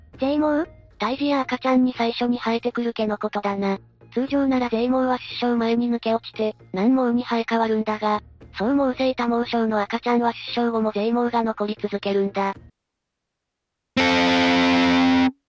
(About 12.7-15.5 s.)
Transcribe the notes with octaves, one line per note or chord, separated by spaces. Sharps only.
C4 A4